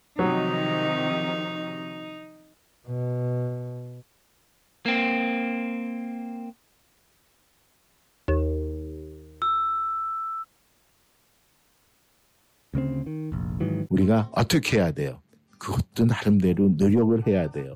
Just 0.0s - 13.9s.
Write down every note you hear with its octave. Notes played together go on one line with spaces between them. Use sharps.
C3 D#3 F3 F#3 D#4
B2
A#3 C4
D#2
E6
D2 C#3 A#3 C4
D#3
F1 A#1
G#2 D#3 E3 F#3